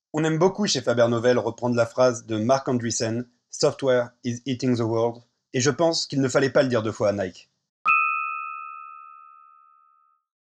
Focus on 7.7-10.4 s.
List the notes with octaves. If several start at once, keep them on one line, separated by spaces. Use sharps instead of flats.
D#6 E6 D#7 E7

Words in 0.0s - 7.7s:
On aime beaucoup chez Faber Novel reprendre la phrase de Mark Andreessen, Software is eating the world, et je pense qu'il ne fallait pas le dire deux fois à Nike.